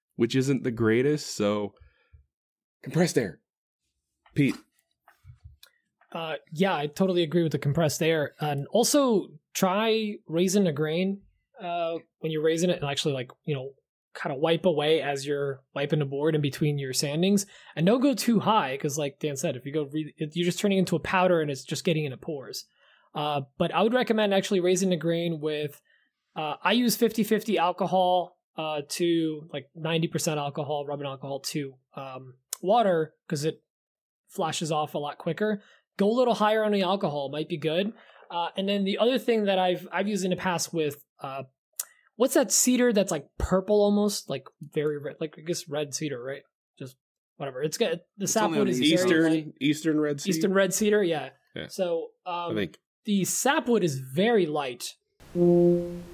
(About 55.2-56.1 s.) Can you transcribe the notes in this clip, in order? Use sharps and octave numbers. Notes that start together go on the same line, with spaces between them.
F3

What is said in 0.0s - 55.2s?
which isn't the greatest. So compressed air. Pete, Uh, yeah, I totally agree with the compressed air. And also try raising the grain uh, when you're raising it and actually like, you know, kind of wipe away as you're wiping the board in between your sandings. And don't go too high because, like Dan said, if you go, really, you're just turning into a powder and it's just getting into pores. Uh, but I would recommend actually raising the grain with, uh, I use 50 50 alcohol uh, to like 90% alcohol, rubbing alcohol to um, water because it flashes off a lot quicker go a little higher on the alcohol might be good. Uh, and then the other thing that I've I've used in the past with uh, what's that cedar that's like purple almost like very red like I guess red cedar right just whatever it's got the It's sapwood is very light. Eastern Eastern Red Sea. Eastern red cedar yeah. Yeah. So um, I think. the sapwood is very light